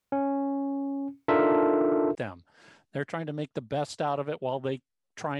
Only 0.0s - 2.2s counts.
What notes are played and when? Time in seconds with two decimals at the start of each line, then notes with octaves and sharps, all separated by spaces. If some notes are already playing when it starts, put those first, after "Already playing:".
0.12 C#4
1.28 D4 D#4 F4 A4 A#4 E5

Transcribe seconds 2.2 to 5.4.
them they're trying to make the best out of it while they try